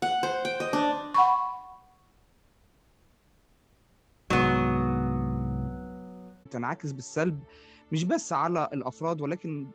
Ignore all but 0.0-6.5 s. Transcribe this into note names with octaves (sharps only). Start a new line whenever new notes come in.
F#5
C5
G5
D#5
D4
F#5 B5 C#6
C2 G#2 F#3 B3